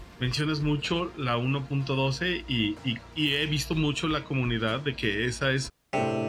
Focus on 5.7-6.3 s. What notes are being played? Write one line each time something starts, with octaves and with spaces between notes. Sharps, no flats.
A2 C3 A3 D4